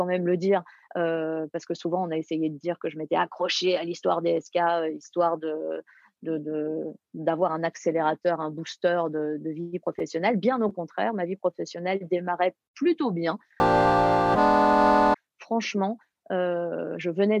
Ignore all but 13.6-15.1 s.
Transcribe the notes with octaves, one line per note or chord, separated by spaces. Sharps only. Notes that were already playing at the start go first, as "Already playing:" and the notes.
Already playing: A#2 F3 A#3 D4 G4
G#3 B3 D4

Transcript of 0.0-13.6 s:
même le dire, euh, parce que souvent on a essayé de dire que je m'étais accrochée à l'histoire des SK, euh, histoire de d'avoir un accélérateur, un booster de vie professionnelle. Bien au contraire, ma vie professionnelle démarrait plutôt bien.